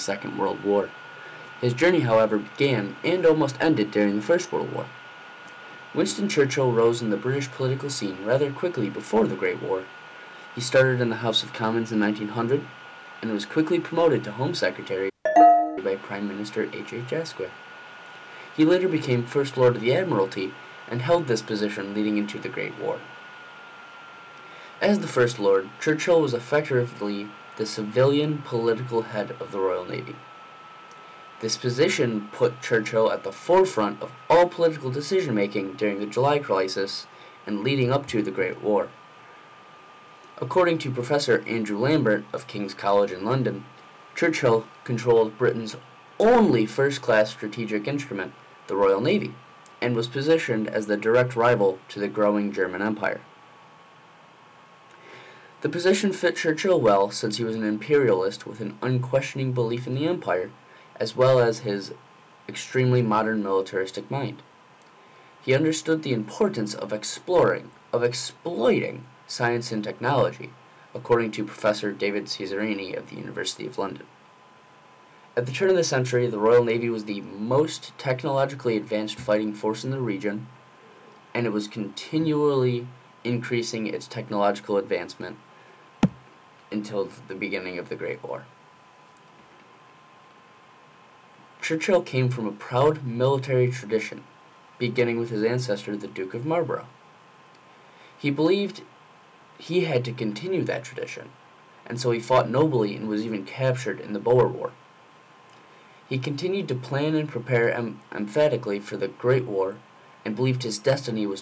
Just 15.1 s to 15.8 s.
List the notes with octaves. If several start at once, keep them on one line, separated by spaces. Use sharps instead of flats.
D#5
D#4 A#4 F5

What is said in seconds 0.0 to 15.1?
Second World War. His journey, however, began and almost ended during the First World War. Winston Churchill rose in the British political scene rather quickly before the Great War. He started in the House of Commons in 1900 and was quickly promoted to Home Secretary